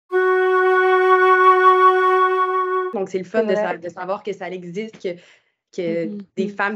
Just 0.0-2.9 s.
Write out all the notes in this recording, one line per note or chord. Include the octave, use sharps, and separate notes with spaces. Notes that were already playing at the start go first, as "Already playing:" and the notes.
F#4 C#6